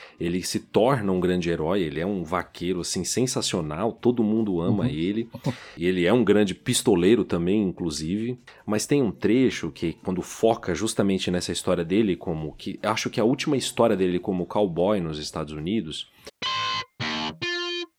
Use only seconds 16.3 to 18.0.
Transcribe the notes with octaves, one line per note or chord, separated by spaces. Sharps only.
B4 C6
D#2
F4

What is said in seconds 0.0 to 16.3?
ele se torna um grande herói, ele é um vaqueiro assim sensacional, todo mundo ama uhum. ele, e ele é um grande pistoleiro também, inclusive, mas tem um trecho que quando foca justamente nessa história dele como que acho que a última história dele como cowboy nos Estados Unidos,